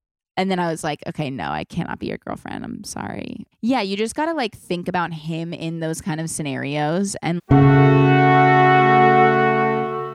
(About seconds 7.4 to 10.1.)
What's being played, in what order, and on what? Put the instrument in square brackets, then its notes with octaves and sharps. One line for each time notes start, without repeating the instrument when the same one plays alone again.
[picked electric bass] C#3 [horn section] A3 F#4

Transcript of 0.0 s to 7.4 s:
and then I was like, okay, no, I cannot be your girlfriend. I'm sorry. Yeah, you just got to like think about him in those kind of scenarios and